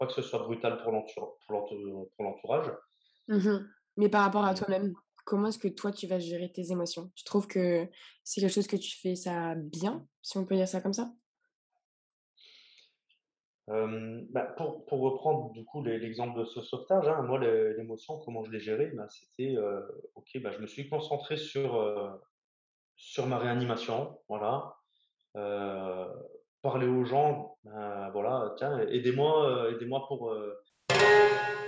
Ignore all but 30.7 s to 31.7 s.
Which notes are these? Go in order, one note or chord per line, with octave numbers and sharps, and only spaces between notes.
F3 F#3 G#3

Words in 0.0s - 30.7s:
pas que ce soit brutal pour l'entourage. Mmh Mais par rapport à toi-même, comment est-ce que toi, tu vas gérer tes émotions? Tu trouves que c'est quelque chose que tu fais ça bien, si on peut dire ça comme ça? Euh, bah, pour, reprendre du coup l'exemple de ce sauvetage, hein, moi l'émotion, comment je l'ai gérée, bah, c'était euh, ok, bah, je me suis concentré sur euh, sur ma réanimation, voilà, parler aux gens, voilà, tiens, aidez-moi, aidez-moi pour